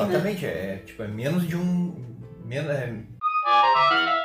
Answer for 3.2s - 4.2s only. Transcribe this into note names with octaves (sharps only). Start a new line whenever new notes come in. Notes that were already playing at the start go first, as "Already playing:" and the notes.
D#6
D5 G#5
C5 A#5
E5 D6 E6
E3 F#5 F6
E5 F5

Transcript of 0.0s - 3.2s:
Exatamente, é, tipo, é menos de um. Menos, é,